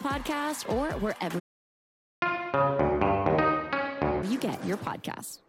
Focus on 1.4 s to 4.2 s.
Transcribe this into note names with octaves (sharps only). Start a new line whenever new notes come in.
F4
C#3
D2
G2
D#2
D#4
C#4
D2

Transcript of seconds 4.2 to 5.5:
you get your podcasts.